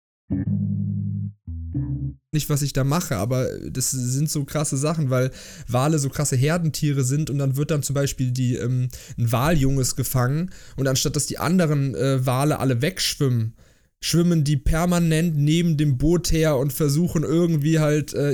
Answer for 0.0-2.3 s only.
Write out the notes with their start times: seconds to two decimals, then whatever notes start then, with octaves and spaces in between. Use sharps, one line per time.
0.30 F1 C#2 G2 C#4
0.46 G#2 D#3 G3 G#3
1.47 E2
1.74 C#2 C3 D4